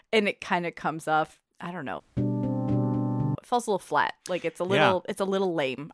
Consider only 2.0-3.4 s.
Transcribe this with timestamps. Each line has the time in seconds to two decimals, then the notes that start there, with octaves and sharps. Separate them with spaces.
2.17 B2 G3 D4
2.43 C4
2.68 G3 D4
2.72 B2
2.94 D4
3.20 D3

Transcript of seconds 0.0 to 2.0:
and it kind of comes off. I don't know.